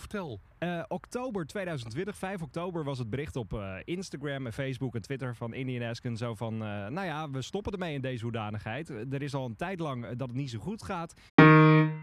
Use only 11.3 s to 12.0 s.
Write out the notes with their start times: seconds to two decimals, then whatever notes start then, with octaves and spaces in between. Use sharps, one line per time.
11.38 D#3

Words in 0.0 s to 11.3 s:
Vertel. Eh, oktober 2020, 5 oktober, was het bericht op eh, Instagram en Facebook en Twitter van Indian Asken. Zo van, nou ja, we stoppen ermee in deze hoedanigheid. Er is al een tijd lang dat het niet zo goed gaat.